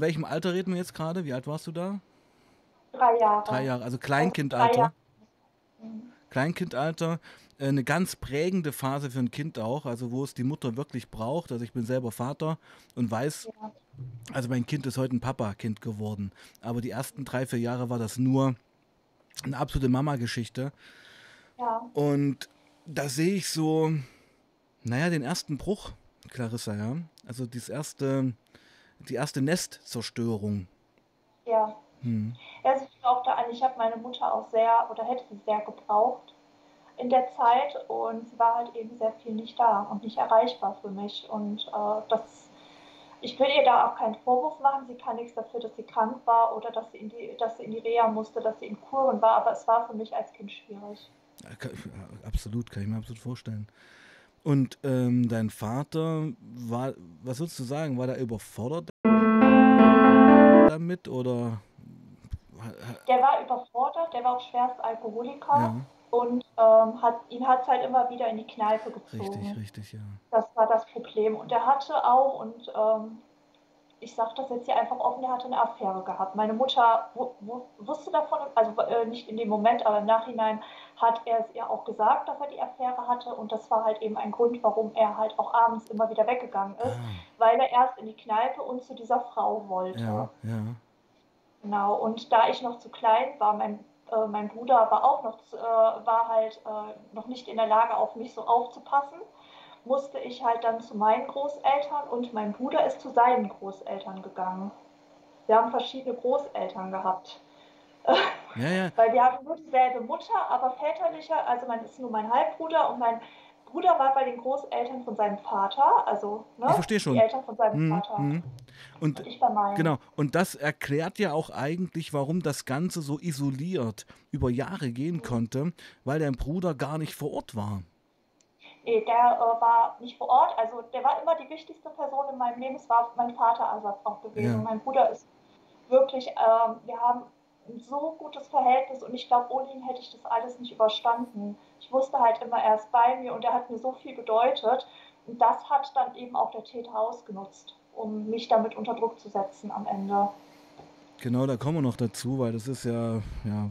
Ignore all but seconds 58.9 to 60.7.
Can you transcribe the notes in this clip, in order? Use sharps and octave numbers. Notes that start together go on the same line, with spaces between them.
A3
C4
A3
C4
D4
E4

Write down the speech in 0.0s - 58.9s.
welchem Alter reden wir jetzt gerade? Wie alt warst du da? Drei Jahre. Drei Jahre, also Kleinkindalter. Jahre. Mhm. Kleinkindalter, äh, eine ganz prägende Phase für ein Kind auch, also wo es die Mutter wirklich braucht. Also ich bin selber Vater und weiß, ja. also mein Kind ist heute ein Papa-Kind geworden. Aber die ersten drei, vier Jahre war das nur eine absolute Mama-Geschichte. Ja. Und da sehe ich so, naja, den ersten Bruch, Clarissa, ja. Also das erste, die erste Nestzerstörung. Ja. Hm. Also ich glaube da an, ich habe meine Mutter auch sehr oder hätte sie sehr gebraucht in der Zeit und sie war halt eben sehr viel nicht da und nicht erreichbar für mich. Und äh, das ich will ihr da auch keinen Vorwurf machen. Sie kann nichts dafür, dass sie krank war oder dass sie in die, dass sie in die Reha musste, dass sie in Kuren war. Aber es war für mich als Kind schwierig. absolut, kann ich mir absolut vorstellen. Und ähm, dein Vater war, was würdest du sagen, war der überfordert